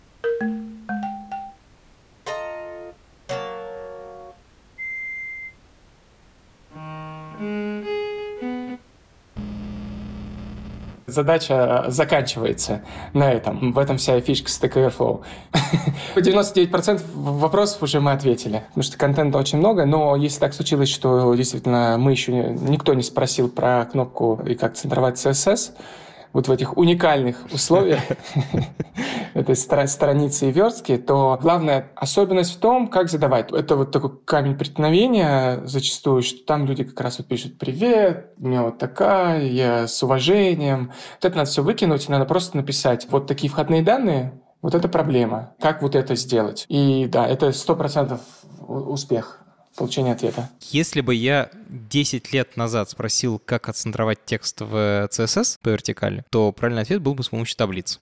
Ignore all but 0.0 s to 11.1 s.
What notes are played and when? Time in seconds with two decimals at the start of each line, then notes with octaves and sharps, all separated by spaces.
0.24 A#4
0.41 A3
0.89 G#3
1.03 G5
1.32 G5
2.26 F4 A4 D#5 A#5
3.29 F#3 A#3 A5
4.78 C7
6.73 D#3
7.37 G#3
7.85 G#4
8.38 B3
9.36 D1 A#1 G#3